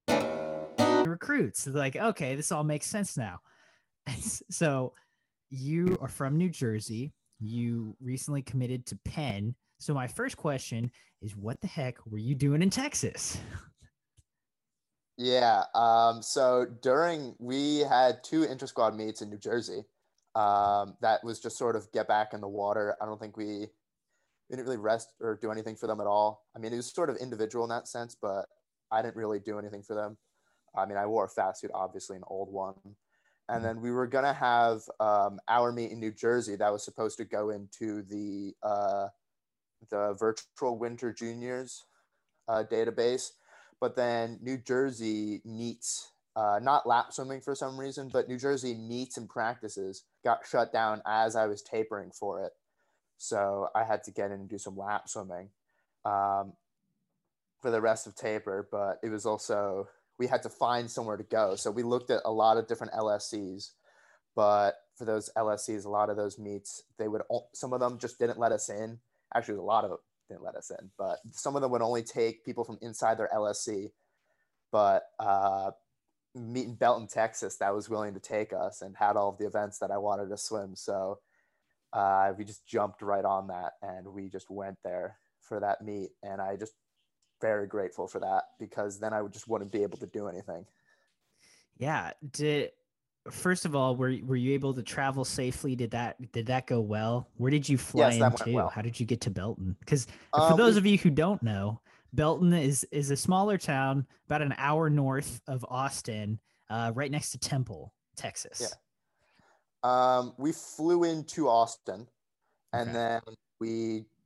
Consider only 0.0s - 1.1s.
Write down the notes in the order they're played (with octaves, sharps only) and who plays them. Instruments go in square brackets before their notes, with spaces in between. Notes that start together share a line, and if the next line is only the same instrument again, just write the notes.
[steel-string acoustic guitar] C#3 E3 A3 D4
D#2
B3 D4 D#4 F4 F#4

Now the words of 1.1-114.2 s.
recruits. So like, okay, this all makes sense now. so you are from New Jersey. You recently committed to Penn. So my first question is what the heck were you doing in Texas? Yeah. Um, so during we had two inter squad meets in New Jersey. Um, that was just sort of get back in the water. I don't think we we didn't really rest or do anything for them at all. I mean, it was sort of individual in that sense, but I didn't really do anything for them. I mean, I wore a fast suit, obviously, an old one. And then we were going to have um, our meet in New Jersey that was supposed to go into the, uh, the virtual winter juniors uh, database. But then New Jersey meets, uh, not lap swimming for some reason, but New Jersey meets and practices got shut down as I was tapering for it. So I had to get in and do some lap swimming um, for the rest of taper. But it was also, we had to find somewhere to go. So we looked at a lot of different LSCs. But for those LSCs, a lot of those meets, they would, some of them just didn't let us in. Actually, a lot of them didn't let us in, but some of them would only take people from inside their LSC. But uh, meet in Belton, Texas, that was willing to take us and had all of the events that I wanted to swim. So uh, we just jumped right on that and we just went there for that meet. And I just very grateful for that because then I just wouldn't be able to do anything. Yeah. Did first of all, were were you able to travel safely? Did that did that go well? Where did you fly yes, into? Well. How did you get to Belton? Because um, for those we, of you who don't know, Belton is is a smaller town about an hour north of Austin, uh, right next to Temple, Texas. Yeah. Um, we flew into Austin, and okay. then we